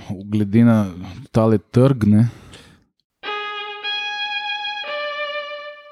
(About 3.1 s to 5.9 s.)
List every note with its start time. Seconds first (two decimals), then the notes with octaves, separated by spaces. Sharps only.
3.23 G#4
3.83 G#5
4.85 D5